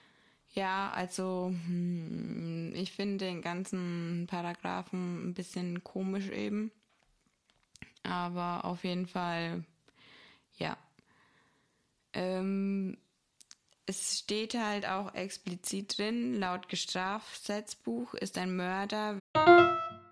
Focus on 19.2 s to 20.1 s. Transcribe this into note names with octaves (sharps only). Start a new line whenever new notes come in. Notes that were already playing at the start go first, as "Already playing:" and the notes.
D#4
F4
E5